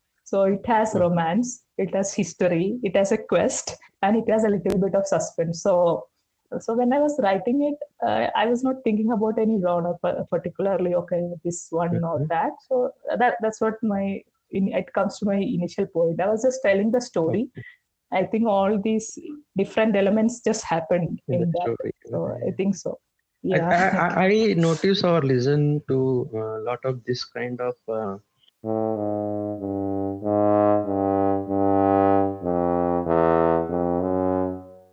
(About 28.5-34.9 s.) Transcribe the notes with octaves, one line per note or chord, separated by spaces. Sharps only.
A2
G#2
G2
G#2
G2
G2
F2
E2
F2
F#2